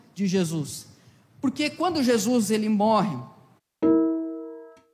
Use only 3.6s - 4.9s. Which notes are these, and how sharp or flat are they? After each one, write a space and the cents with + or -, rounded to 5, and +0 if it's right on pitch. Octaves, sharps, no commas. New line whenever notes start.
E4 -25 A#4 +0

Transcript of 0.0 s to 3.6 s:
de Jesus. Porque quando Jesus ele morre